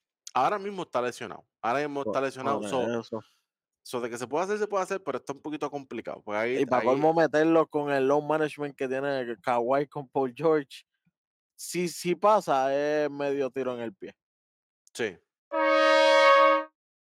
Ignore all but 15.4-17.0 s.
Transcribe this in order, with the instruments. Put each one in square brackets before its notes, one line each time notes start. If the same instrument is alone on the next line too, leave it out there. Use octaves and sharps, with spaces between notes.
[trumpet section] D#4 C#5